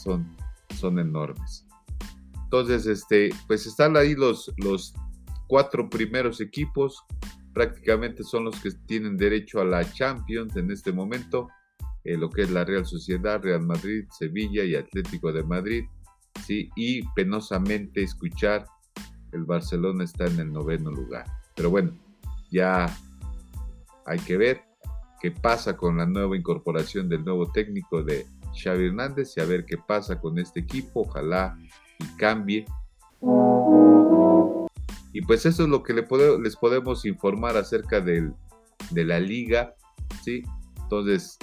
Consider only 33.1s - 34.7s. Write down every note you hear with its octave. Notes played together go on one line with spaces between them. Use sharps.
B2 G#3 B3
A#2 G#3 B3 D#4
G#2 F#3 B3 E4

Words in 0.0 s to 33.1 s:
son, son enormes. Entonces, este, pues están ahí los, los cuatro primeros equipos, prácticamente son los que tienen derecho a la Champions en este momento, eh, lo que es la Real Sociedad, Real Madrid, Sevilla y Atlético de Madrid, ¿sí? y penosamente escuchar el Barcelona está en el noveno lugar. Pero bueno, ya hay que ver qué pasa con la nueva incorporación del nuevo técnico de Xavi Hernández y a ver qué pasa con este equipo. Ojalá y cambie.